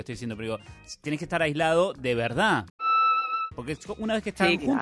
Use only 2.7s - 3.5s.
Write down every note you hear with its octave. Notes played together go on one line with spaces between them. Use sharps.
E6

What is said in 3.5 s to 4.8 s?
porque una vez que están Sí, juntos